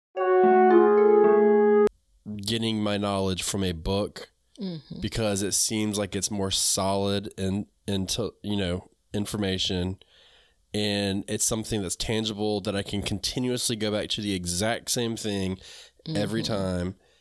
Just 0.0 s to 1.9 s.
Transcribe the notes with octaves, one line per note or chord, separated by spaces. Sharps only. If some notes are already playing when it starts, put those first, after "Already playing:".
F#4 C#5
A3
F4 G#4
A4
A3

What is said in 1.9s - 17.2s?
getting my knowledge from a book because it seems like it's more solid and into you know information and it's something that's tangible that I can continuously go back to the exact same thing every time